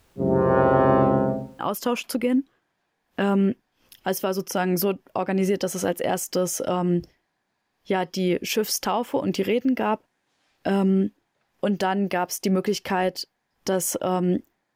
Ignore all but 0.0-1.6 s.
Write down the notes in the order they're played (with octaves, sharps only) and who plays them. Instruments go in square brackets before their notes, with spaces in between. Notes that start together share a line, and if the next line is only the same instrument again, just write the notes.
[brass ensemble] C#2 F#2 A2 C3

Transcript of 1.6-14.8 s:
Austausch zu gehen. Ähm, also es war sozusagen so organisiert, dass es als erstes ähm, ja die Schiffstaufe und die Reden gab. Ähm, und dann gab es die Möglichkeit, dass ähm,